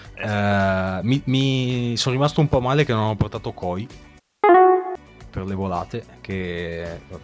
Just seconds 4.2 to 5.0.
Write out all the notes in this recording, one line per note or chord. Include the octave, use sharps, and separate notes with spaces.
G#4
F4
F#4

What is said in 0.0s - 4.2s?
Eh, mi, mi sono rimasto un po' male che non ho portato Koi